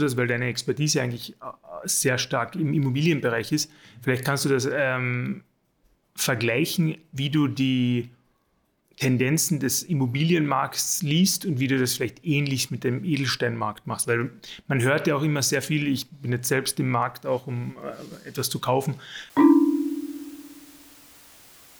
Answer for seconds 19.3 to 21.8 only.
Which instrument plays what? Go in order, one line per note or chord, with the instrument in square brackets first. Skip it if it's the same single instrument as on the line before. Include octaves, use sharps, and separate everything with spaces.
[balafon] C#4 D4 E4